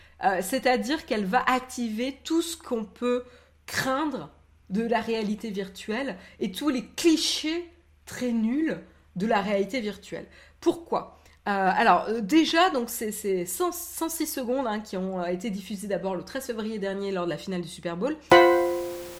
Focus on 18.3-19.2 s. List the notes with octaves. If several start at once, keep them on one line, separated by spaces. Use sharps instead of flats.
F4 C5 F#5 B5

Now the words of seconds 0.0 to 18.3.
Euh, c'est-à-dire qu'elle va activer tout ce qu'on peut craindre de la réalité virtuelle et tous les clichés très nuls de la réalité virtuelle. Pourquoi? Alors euh, déjà, donc c'est 106 secondes hein, qui ont été diffusées d'abord le 13 février dernier lors de la finale du Super Bowl.